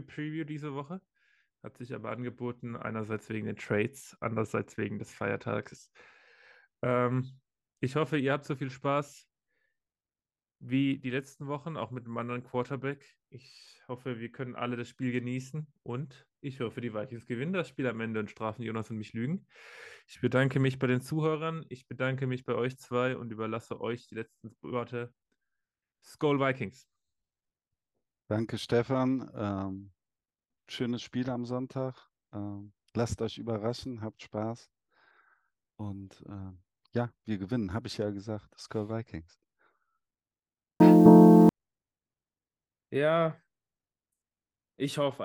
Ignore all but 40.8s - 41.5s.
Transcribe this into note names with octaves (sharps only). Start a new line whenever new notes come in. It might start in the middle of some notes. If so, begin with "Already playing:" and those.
Already playing: F3 A3 D#4
F3 A3 D#4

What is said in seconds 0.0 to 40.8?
Preview diese Woche. Hat sich aber angeboten, einerseits wegen den Trades, andererseits wegen des Feiertags. Ähm, ich hoffe, ihr habt so viel Spaß wie die letzten Wochen, auch mit einem anderen Quarterback. Ich hoffe, wir können alle das Spiel genießen und ich hoffe, die Vikings gewinnen das Spiel am Ende und strafen Jonas und mich lügen. Ich bedanke mich bei den Zuhörern, ich bedanke mich bei euch zwei und überlasse euch die letzten Worte. Skull Vikings. Danke, Stefan. Ähm, schönes Spiel am Sonntag. Ähm, lasst euch überraschen, habt Spaß. Und äh, ja, wir gewinnen, habe ich ja gesagt. Skull Vikings.